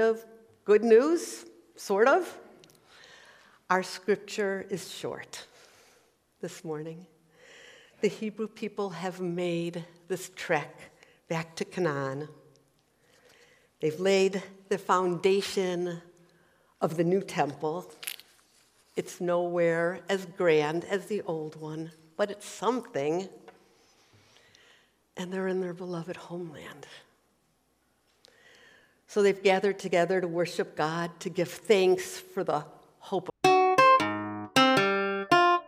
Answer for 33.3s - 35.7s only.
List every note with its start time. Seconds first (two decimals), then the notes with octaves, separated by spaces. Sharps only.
33.44 F#4
33.78 C5
34.00 G#2
34.56 C4
34.77 G3
35.31 F4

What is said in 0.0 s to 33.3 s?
of good news, sort of. Our scripture is short this morning. The Hebrew people have made this trek back to Canaan. They've laid the foundation of the new temple. It's nowhere as grand as the old one, but it's something. And they're in their beloved homeland. So they've gathered together to worship God, to give thanks for the hope